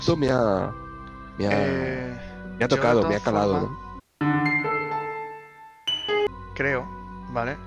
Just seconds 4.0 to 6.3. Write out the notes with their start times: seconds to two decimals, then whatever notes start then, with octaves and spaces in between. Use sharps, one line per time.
4.21 D3
4.46 C7
4.64 A4
4.91 A5
5.87 F#7
6.08 G#4